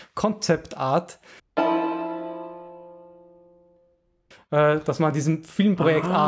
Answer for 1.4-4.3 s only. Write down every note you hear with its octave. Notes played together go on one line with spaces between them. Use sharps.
F3 E4 A5 B5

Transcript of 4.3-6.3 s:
äh, dass man an diesem Filmprojekt Ah.